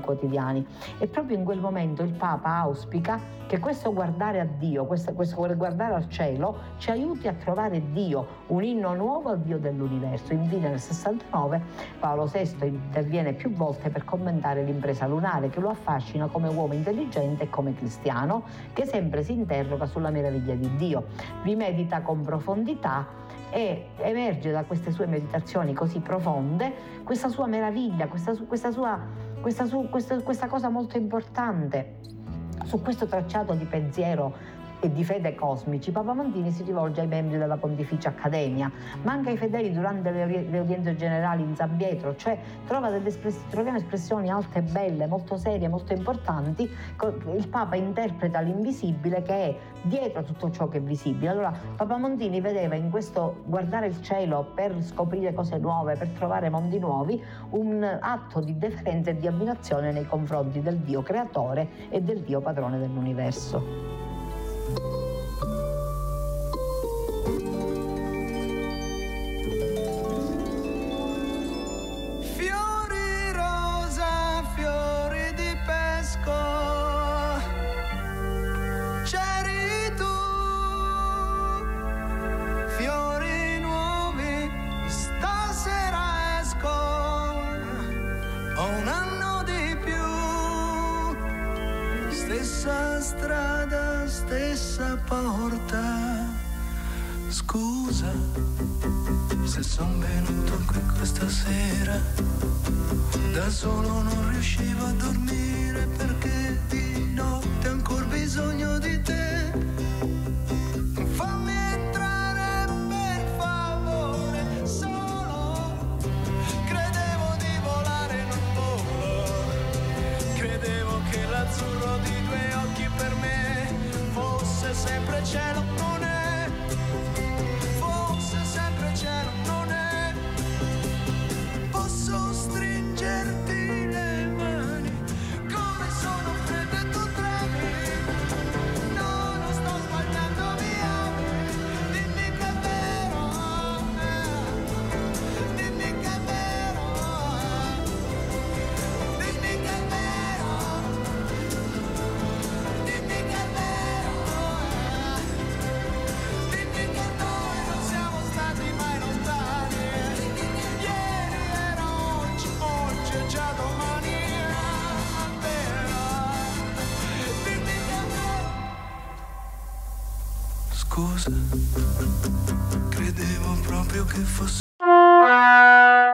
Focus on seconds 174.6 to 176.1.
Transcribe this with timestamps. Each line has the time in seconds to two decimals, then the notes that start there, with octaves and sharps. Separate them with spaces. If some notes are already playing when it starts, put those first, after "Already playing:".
174.82 F4
175.21 B3